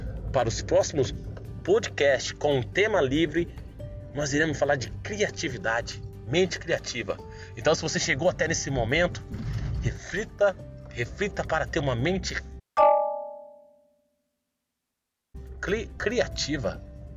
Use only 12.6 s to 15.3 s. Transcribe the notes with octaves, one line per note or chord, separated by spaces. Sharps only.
D5 D#5 G#5 A5 D6